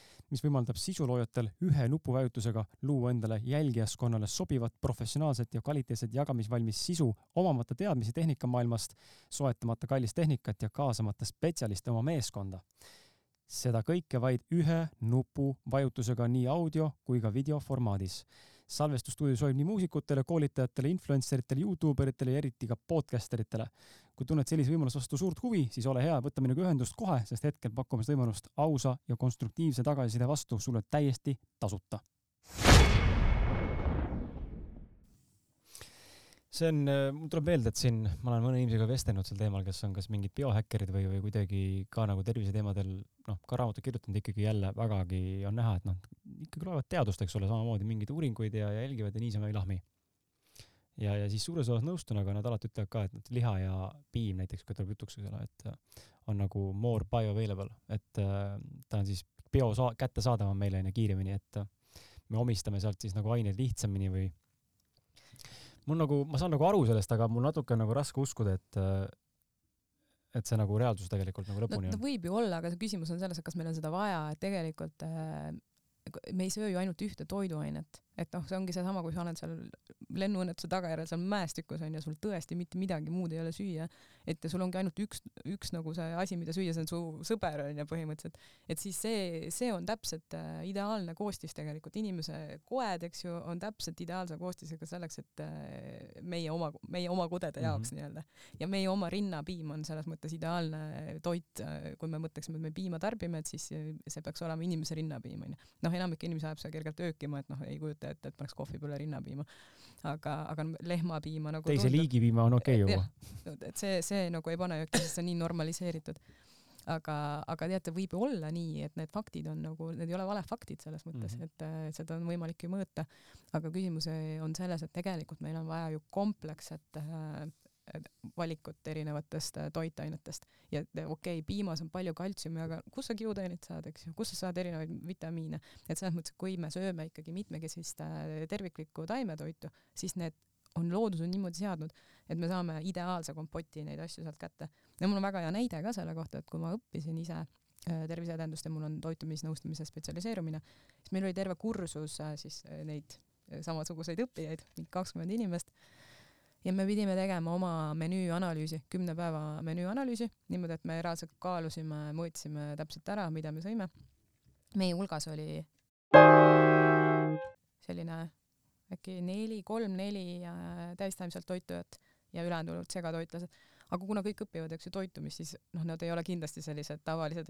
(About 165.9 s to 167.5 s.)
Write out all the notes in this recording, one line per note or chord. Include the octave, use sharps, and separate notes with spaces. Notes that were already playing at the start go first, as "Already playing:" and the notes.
D#3 F#4 G4 C5 D5 E5 G#5